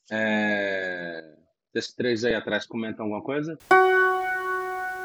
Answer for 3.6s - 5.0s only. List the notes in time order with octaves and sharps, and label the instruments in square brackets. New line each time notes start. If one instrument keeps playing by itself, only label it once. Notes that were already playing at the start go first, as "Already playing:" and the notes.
[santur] F#4